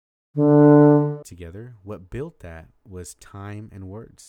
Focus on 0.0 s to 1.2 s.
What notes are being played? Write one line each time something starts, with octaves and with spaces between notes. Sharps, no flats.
D3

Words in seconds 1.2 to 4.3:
together what built that was time and words